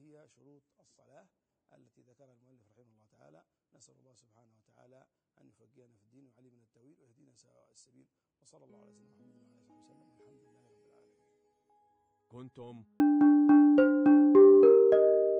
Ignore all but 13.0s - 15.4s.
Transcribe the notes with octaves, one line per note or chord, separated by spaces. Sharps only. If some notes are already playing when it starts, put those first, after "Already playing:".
Already playing: D4
D4
D4
C5
D4
G4
A#4
D#5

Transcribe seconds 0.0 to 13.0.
هي شروط الصلاة التي ذكرها المؤلف رحمه الله تعالى. نسأل الله سبحانه وتعالى أن يفقهنا في الدين ويعلمنا التأويل ويهدينا سواء السبيل. وصلى الله على سيدنا محمد وعلى آله وسلم. والحمد لله رب العالمين. كنتم